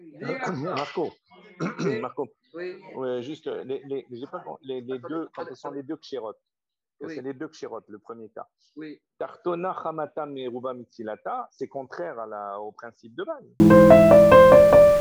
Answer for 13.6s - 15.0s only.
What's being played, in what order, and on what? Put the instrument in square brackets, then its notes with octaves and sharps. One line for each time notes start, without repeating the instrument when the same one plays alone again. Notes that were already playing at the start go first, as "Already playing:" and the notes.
Already playing: [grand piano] G#2 E3
C5
E5
D5
C5
D5
D5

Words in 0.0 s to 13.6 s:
Marco, Et- Marco, Oui, juste les, les, les, les deux, quand ce sont les deux kshérotes, Oui. c'est les deux kshérotes, le premier cas. oui. Tartona Hamata Meruba Mitzilata, c'est contraire à la, au principe de base.